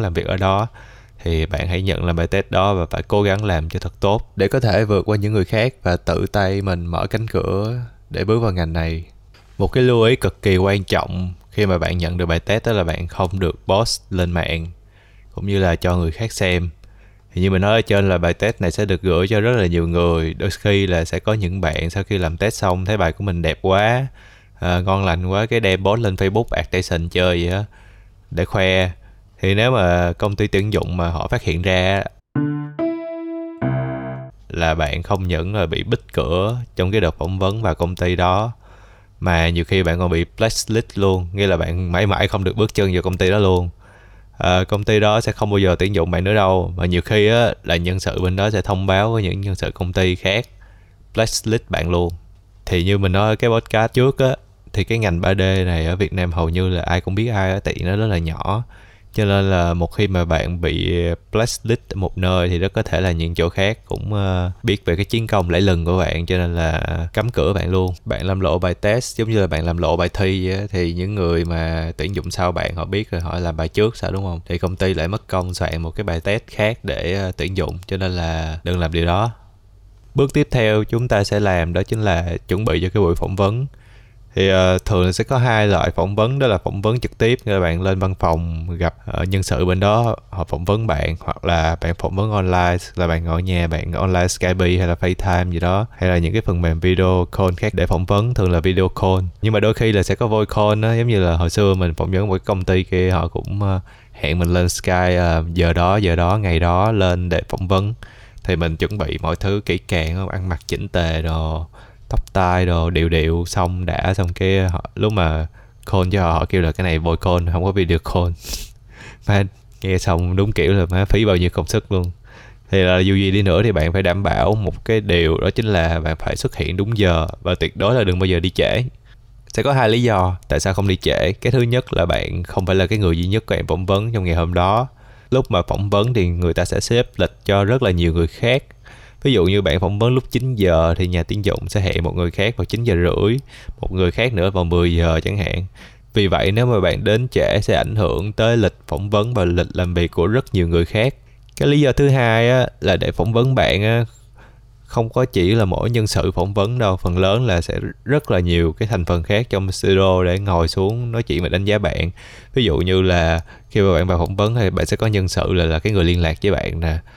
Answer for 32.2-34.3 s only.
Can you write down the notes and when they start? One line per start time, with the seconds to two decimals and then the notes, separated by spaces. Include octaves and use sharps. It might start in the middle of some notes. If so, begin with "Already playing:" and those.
32.35 D3
32.79 E4
33.62 C2